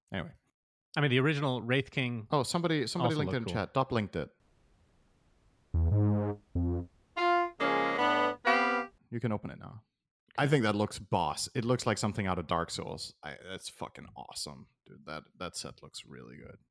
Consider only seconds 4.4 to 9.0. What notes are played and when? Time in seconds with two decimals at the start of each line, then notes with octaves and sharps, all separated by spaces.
5.74 E2
5.91 G#2
6.55 F2
7.17 F4
7.60 C#3 F3 G#3 A#3 C#4
7.97 A2 B3 D4
8.45 B3 C4 G4 B4 F5